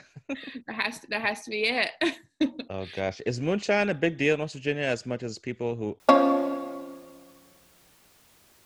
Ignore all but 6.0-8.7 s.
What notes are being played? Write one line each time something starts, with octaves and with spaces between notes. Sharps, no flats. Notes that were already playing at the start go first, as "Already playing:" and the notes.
F3 C#4 C#5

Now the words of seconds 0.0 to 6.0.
that has to that has to be it Oh gosh, is moonshine a big deal in West Virginia as much as people who